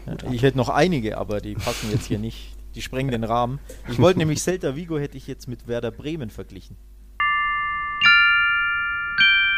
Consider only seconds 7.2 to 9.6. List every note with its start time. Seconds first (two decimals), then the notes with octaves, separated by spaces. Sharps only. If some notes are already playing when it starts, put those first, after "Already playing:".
Already playing: D6 A6 C7 F7
8.01 F6 A6 D7 F7
9.18 G6 D7 G7